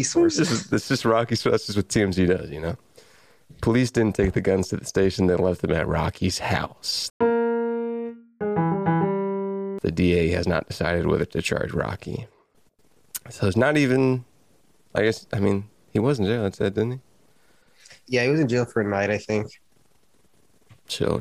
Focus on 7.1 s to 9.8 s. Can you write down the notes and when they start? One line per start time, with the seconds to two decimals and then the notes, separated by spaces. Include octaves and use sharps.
7.20 A#3
8.41 G#3
8.56 E3
8.71 G3
8.86 E3
9.01 G3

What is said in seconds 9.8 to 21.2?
The DA has not decided whether to charge Rocky. So it's not even. I guess. I mean, he was in jail. It said, didn't he? Yeah, he was in jail for a night, I think. Chill,